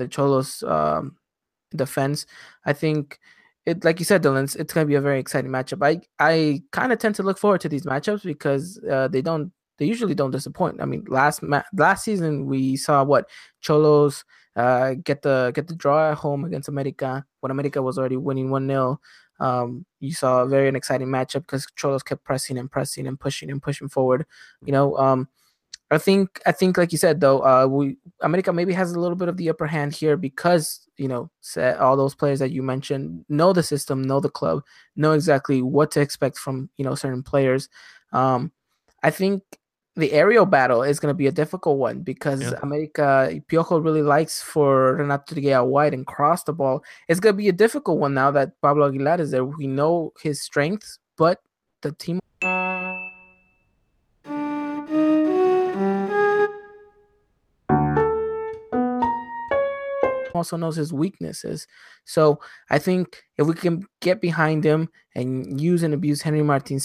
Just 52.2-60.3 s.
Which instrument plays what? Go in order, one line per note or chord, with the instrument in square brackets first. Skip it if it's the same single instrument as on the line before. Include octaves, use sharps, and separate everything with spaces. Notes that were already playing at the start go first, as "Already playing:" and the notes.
[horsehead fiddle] F#3 [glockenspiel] E7
[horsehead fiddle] D4
D#4
F#4
G3
G#4
[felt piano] D2
A4
B3
A#5
C#5
C5